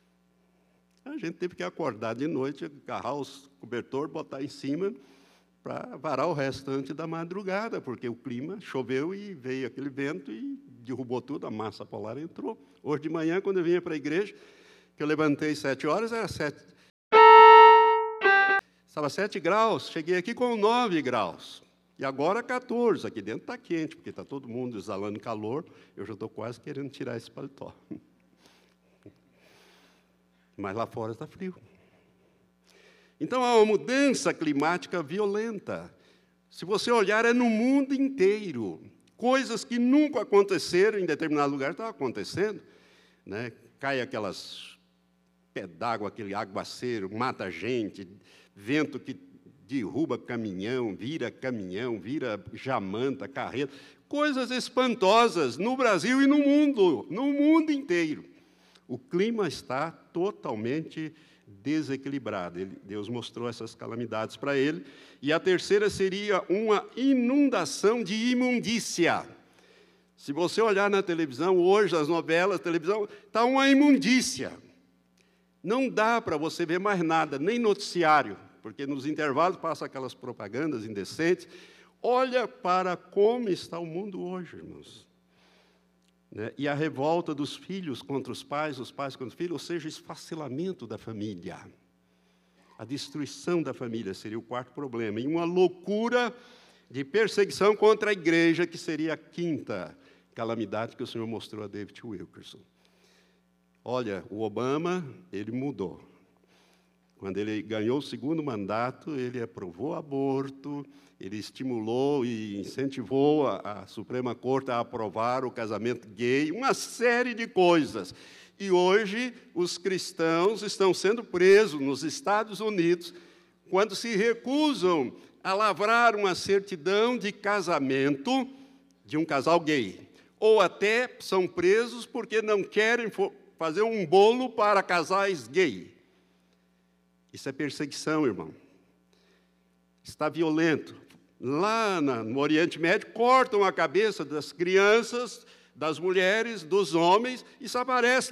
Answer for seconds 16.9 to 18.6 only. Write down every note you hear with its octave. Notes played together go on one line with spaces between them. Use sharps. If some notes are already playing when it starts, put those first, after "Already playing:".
A4 A#5
G4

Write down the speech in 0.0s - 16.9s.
A gente teve que acordar de noite, agarrar os cobertor, botar em cima para varar o restante da madrugada, porque o clima choveu e veio aquele vento e derrubou tudo, a massa polar entrou. Hoje de manhã, quando eu vinha para a igreja, que eu levantei sete horas, era sete,